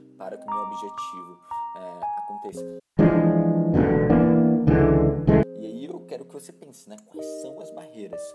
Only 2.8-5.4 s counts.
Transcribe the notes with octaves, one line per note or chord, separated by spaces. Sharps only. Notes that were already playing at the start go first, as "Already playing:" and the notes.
E3 F3 G#3 D4
E1 A#1 B2 D3
E3 A#3 B3 D4
C#2 D3 E3 G#3
C#2 E3 G#3 A3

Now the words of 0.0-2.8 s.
para que o meu objetivo é, aconteça.